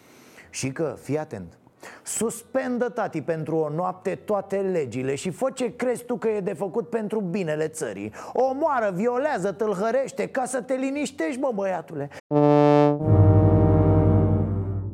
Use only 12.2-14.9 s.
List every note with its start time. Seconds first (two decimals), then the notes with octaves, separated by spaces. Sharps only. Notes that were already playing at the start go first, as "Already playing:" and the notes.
12.32 D3
13.01 A1 G2 D#3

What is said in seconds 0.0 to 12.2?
Și că, fii atent Suspendă, tati, pentru o noapte toate legile și fă ce crezi tu că e de făcut pentru binele țării. Omoară, violează, tâlhărește ca să te liniștești, bă, băiatule.